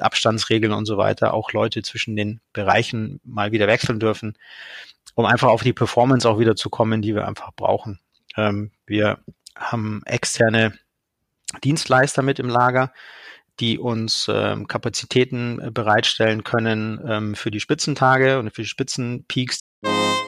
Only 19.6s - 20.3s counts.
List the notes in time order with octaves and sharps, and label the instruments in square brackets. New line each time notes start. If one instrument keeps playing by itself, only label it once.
[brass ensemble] G#2 F3 G#3 C4 D#4 C5